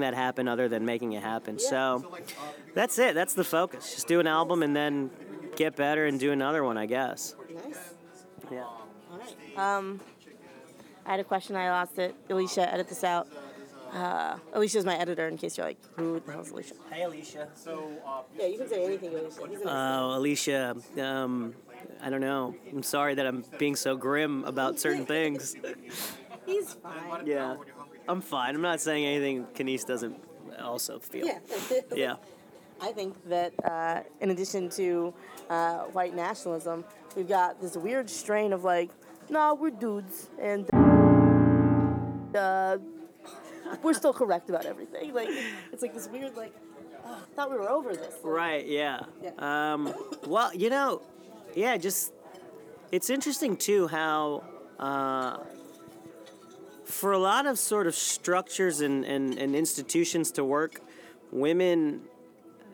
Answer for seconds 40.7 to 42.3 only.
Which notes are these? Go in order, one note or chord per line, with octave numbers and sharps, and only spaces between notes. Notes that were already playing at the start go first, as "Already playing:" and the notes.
F2 A#2 C#3 G#3 A3 D4